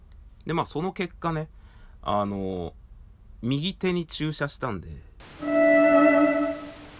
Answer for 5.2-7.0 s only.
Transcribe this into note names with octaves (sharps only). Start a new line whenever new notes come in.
D4 E5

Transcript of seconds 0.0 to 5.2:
で、まあその結果ね、あの、右手に注射したんで、